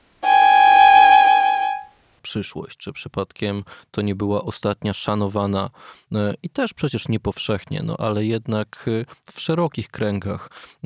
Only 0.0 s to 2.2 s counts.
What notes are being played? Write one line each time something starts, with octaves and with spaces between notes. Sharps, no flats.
G5 G#5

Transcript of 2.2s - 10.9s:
przyszłość, czy przypadkiem to nie była ostatnia szanowana e, i też przecież nie powszechnie, no ale jednak e, w szerokich kręgach